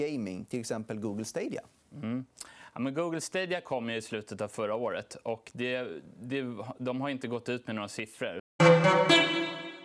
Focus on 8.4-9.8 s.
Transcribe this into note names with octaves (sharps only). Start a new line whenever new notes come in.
E3
F#3
E4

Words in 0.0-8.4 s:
gaming, till exempel Google Stadia? Mm. Ja, men Google Stadia kom i slutet av förra året. och det, det, De har inte gått ut med några siffror.